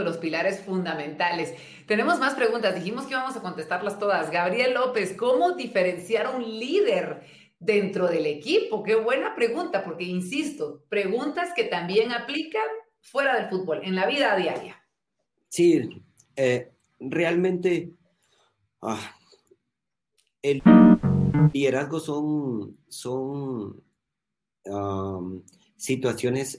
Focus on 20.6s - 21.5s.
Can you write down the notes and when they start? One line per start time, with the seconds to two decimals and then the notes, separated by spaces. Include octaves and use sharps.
20.66 F#3 G3 A#3 D4 D#4 D#5
21.03 C#2 F#2
21.34 D3 D#3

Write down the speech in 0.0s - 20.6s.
los pilares fundamentales. Tenemos más preguntas, dijimos que íbamos a contestarlas todas. Gabriel López, ¿cómo diferenciar un líder? dentro del equipo? Qué buena pregunta, porque insisto, preguntas que también aplican fuera del fútbol, en la vida diaria. Sí, eh, realmente ah, el